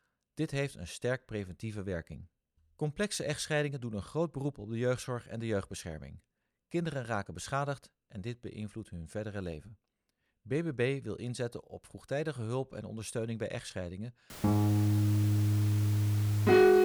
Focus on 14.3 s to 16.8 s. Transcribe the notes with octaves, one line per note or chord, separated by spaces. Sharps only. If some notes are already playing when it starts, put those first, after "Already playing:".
G#2
G#3 F#4